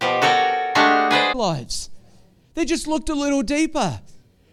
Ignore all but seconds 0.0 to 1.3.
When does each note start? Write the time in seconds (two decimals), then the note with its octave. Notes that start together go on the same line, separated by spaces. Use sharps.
0.01 B2 F3 G4
0.22 F#4 A4 A#4 C#5 G5
0.75 G#3 A3 D4 F#4 G4 F5
1.11 G#4 B4 C5 D5